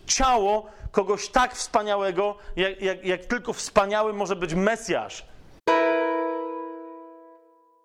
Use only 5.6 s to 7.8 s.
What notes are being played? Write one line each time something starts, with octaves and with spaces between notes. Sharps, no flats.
E4 A#4 B4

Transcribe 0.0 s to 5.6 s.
ciało kogoś tak wspaniałego, jak, jak, jak tylko wspaniały może być Mesjasz.